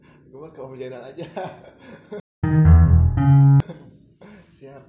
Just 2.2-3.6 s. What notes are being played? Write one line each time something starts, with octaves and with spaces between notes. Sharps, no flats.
D#3
E2
E1
C#3